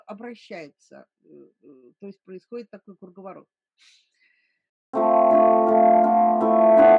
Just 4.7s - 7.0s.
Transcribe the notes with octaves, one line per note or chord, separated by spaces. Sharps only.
F3 A3 C4
F3 A3 D4 G4
F3 A3 C4 F4
F3 B3 F4
F3 A3 E4 A4
A2 F3 B3 D4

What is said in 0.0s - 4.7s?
обращается. Э, э, то есть происходит такой круговорот.